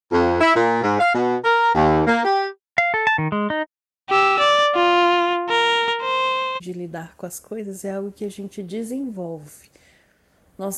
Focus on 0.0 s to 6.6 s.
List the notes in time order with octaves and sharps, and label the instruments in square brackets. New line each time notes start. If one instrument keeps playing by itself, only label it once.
[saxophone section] F2
E4
A#2
G#2
F5
B2
A#4
D#2
A#3
G4
[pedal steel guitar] F5
A4
A5
D#3
G#3
D#4
[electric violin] G4 E6
D5
F4
A#4
C5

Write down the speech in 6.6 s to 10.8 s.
de lidar com as coisas é algo que a gente desenvolve. Nós